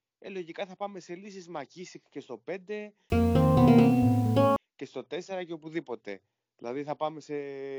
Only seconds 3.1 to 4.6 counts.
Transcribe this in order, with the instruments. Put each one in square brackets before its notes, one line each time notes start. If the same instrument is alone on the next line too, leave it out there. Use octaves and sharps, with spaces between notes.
[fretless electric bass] F2 [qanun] A#3
[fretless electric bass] D#3 [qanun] C4
[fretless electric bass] B2 [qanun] B3
[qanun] A#3
[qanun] B3 [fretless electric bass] C4
[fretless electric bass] A2
A3
[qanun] C#4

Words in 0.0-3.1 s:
ε, λογικά θα πάμε σε λύσεις Μακίσικ και στο 5